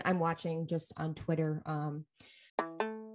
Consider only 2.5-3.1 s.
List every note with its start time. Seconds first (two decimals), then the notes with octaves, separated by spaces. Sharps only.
2.59 E3
2.80 A3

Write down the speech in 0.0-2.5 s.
I'm watching just on Twitter. Um,